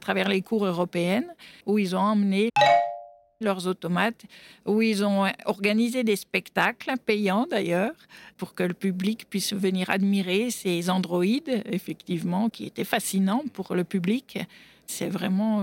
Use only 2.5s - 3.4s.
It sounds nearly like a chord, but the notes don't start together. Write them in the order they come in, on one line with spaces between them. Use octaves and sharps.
G#5 D5 F5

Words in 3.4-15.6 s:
leurs automates, où ils ont organisé des spectacles, payants d'ailleurs, pour que le public puisse venir admirer ces androïdes, effectivement, qui étaient fascinants pour le public c'est vraiment